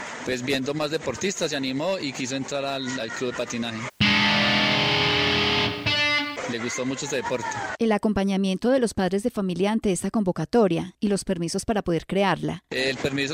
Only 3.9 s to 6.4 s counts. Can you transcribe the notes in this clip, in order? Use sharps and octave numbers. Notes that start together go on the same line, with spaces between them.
G#3 D4
D4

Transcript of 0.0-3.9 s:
pues viendo más deportistas, se animó y quiso entrar al, al club de patinaje.